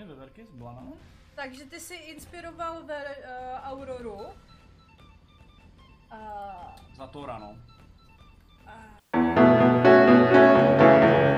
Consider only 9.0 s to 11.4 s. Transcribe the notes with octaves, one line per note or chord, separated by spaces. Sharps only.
E2
B2 A3
B2
A3 C#4 F#4
B2
A3 C#4 F#4
C#2
C#3 E3 A3
C#2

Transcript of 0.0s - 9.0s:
veverky s blanama? Takže ty si inspiroval ve, uh, Auroru. A, Za to rano. a